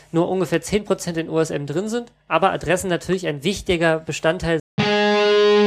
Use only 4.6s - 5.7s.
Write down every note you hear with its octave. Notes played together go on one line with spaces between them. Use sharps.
G#3 G#4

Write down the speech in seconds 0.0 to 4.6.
nur ungefähr 10% in OSM drin sind, aber Adressen natürlich ein wichtiger Bestandteil